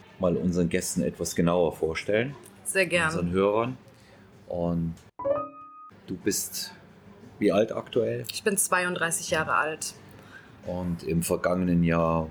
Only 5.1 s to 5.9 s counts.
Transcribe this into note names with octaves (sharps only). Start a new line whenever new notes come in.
B5
C#5
D5
D#6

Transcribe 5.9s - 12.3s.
du bist wie alt aktuell? Ich bin 32 Jahre alt. Und im vergangenen Jahr